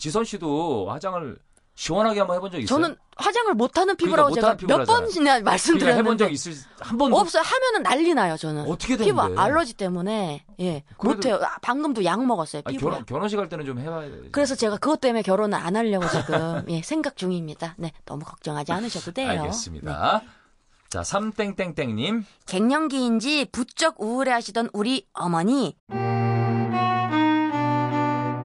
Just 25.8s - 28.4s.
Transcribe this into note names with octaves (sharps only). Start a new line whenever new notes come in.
A#2 G4
F#4
D#4
B2 D4
D4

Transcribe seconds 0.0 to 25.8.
지선 씨도 화장을 시원하게 한번 해본 적 있어요? 저는 화장을 못하는 피부라고 그러니까 제가 몇. 번이나 그러니까 말씀드렸는데 해본 적 있을 한 번도 없어요. 하면은 난리 나요. 저는 어떻게 피부 되는데? 알러지 때문에 예 그래도- 못해요. 아, 방금도 약 먹었어요. 아니, 피부에. 결혼 결혼식 할 때는 좀 해봐야 돼. 그래서 제가 그것 때문에 결혼을 안 하려고 지금 예, 생각 중입니다. 네, 너무 걱정하지 않으셔도 돼요. 네. 알겠습니다. 자, 삼땡땡땡님. 갱년기인지 부쩍 우울해하시던 우리 어머니